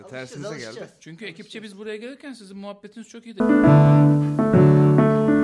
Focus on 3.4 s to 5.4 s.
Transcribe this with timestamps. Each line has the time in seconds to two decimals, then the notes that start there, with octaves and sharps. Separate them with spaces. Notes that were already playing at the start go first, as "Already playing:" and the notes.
Already playing: A3 B3
3.49 D4
3.64 D3 E4
4.39 A3
4.53 D3 F#3
4.98 A3
5.28 D4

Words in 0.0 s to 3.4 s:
alışacağız, Tersimize geldi. alışacağız. Çünkü ekipçe biz buraya gelirken sizin muhabbetiniz çok iyiydi.